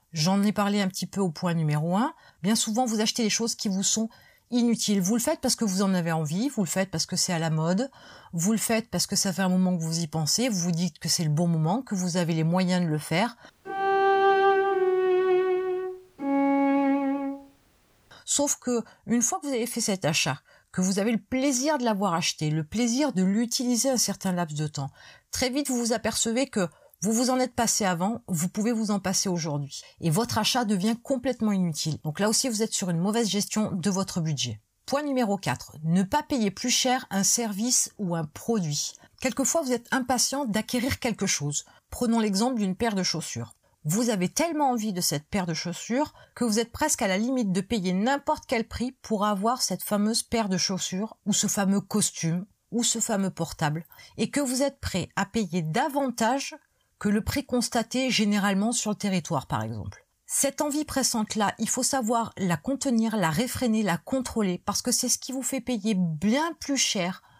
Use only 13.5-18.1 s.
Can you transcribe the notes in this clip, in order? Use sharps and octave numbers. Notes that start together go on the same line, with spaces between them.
G4
F#4
C#4